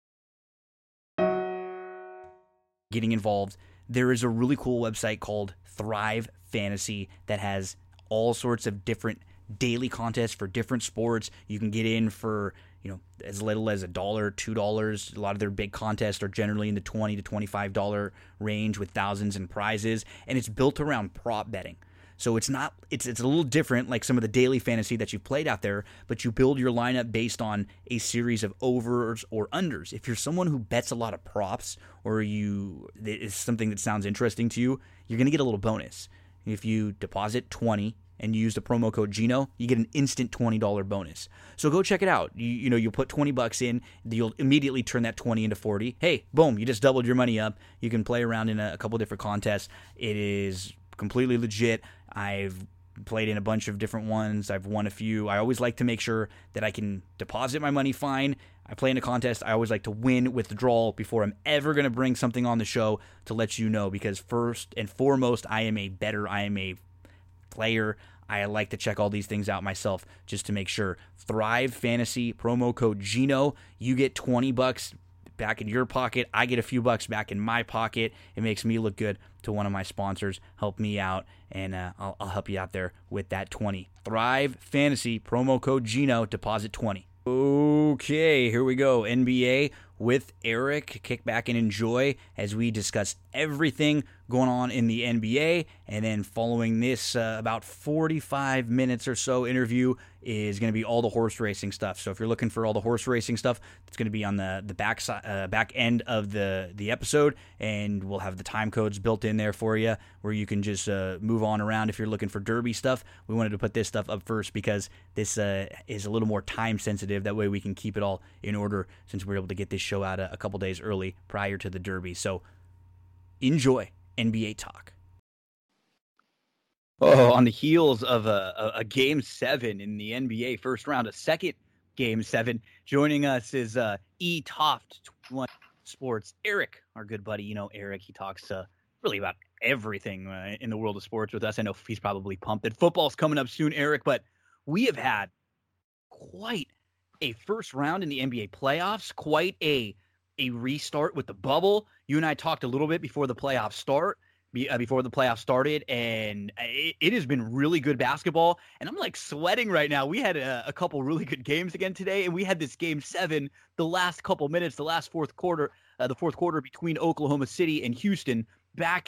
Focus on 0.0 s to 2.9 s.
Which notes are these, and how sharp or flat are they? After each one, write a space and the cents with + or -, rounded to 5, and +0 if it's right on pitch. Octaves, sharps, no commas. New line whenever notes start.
F#3 +0 D#5 +30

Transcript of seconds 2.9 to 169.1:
getting involved. There is a really cool website called Thrive Fantasy that has all sorts of different daily contests for different sports. You can get in for you know, as little as a dollar, two dollars. A lot of their big contests are generally in the twenty to twenty-five dollar range with thousands in prizes, and it's built around prop betting. So it's not it's it's a little different like some of the daily fantasy that you've played out there, but you build your lineup based on a series of overs or unders. If you're someone who bets a lot of props or you it's something that sounds interesting to you, you're going to get a little bonus. If you deposit 20 and you use the promo code Gino, you get an instant $20 bonus. So go check it out. You, you know, you'll put 20 bucks in, you'll immediately turn that 20 into 40. Hey, boom, you just doubled your money up. You can play around in a, a couple different contests. It is completely legit. I've played in a bunch of different ones. I've won a few. I always like to make sure that I can deposit my money fine. I play in a contest. I always like to win withdrawal before I'm ever going to bring something on the show to let you know because first and foremost, I am a better, I am a player. I like to check all these things out myself just to make sure. Thrive Fantasy promo code Gino. You get 20 bucks back in your pocket. I get a few bucks back in my pocket. It makes me look good to one of my sponsors. Help me out, and uh, I'll, I'll help you out there with that 20. Thrive Fantasy promo code Gino. Deposit 20. Okay, here we go. NBA with Eric. Kick back and enjoy as we discuss everything going on in the NBA. And then following this, uh, about 45 minutes or so interview is going to be all the horse racing stuff. So if you're looking for all the horse racing stuff, it's going to be on the the back side, uh, back end of the the episode, and we'll have the time codes built in there for you, where you can just uh, move on around. If you're looking for Derby stuff, we wanted to put this stuff up first because this uh, is a little more time sensitive. That way we can keep it all in order since we're able to get this show out a, a couple days early prior to the Derby. So enjoy NBA talk. Oh, on the heels of a, a, game seven in the NBA first round, a second game seven. Joining us is uh, E Toft One Sports. Eric, our good buddy. You know Eric. He talks uh, really about everything uh, in the world of sports with us. I know he's probably pumped that football's coming up soon, Eric. But we have had quite a first round in the NBA playoffs. Quite a a restart with the bubble. You and I talked a little bit before the playoffs start uh, before the playoffs started, and it, it, has been really good basketball. And I'm like sweating right now. We had a, a, couple really good games again today, and we had this game seven, the last couple minutes, the last fourth quarter, uh, the fourth quarter between Oklahoma City and Houston, back